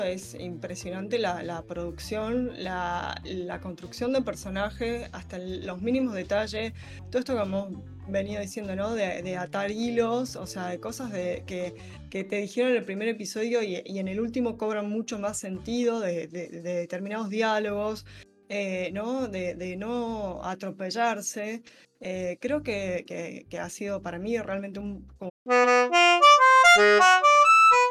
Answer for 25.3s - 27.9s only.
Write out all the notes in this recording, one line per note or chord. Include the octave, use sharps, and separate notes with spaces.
B3
B3
F4
D5
C5
F5
G#3
F#4
D5
E6
B4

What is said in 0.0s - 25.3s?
Es impresionante la, producción, la, construcción de personajes, hasta los mínimos detalles. Todo esto que hemos venido diciendo, ¿no? De, atar hilos, o sea, de cosas de, que, te dijeron en el primer episodio y, en el último cobran mucho más sentido de, determinados diálogos, eh, ¿no? De, no atropellarse. Eh, creo que, ha sido para mí realmente un